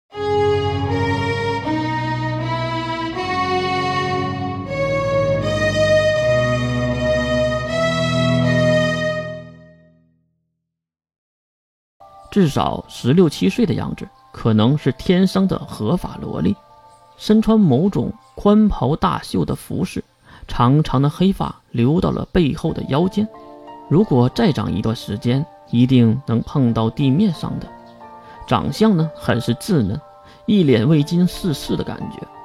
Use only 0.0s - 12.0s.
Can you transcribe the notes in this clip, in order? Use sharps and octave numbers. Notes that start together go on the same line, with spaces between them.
G#1 F#2 C#3 G#4
A#4
B1 A#2 D#4
E4
G#1 F#2 C#3 F#4
A#1 G#2 D#3 C#5
D#5
C#2 B2 D#5
D#5
E2 B2 E5
D#5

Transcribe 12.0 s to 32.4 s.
至少十六七岁的样子，可能是天生的合法萝莉。身穿某种宽袍大袖的服饰，长长的黑发流到了背后的腰间。如果再长一段时间，一定能碰到地面上的。长相呢，很是稚嫩。一脸未经世事的感觉，